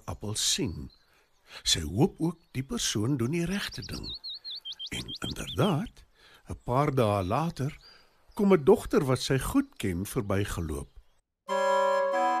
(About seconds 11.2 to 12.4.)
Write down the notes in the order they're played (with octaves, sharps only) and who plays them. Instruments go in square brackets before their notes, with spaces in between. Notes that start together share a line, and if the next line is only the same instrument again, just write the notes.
[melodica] G3 C6 [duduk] C#5
[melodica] B3 E4 C6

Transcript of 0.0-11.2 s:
appels sien. Sy hoop ook die persoon doen die regte ding. En inderdaad, 'n paar dae later kom 'n dogter wat sy goed ken verbygeloop.